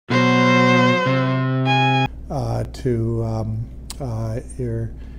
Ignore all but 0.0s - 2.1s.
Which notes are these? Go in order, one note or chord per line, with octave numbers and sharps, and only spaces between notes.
B2 F#3 C5
C3
G#5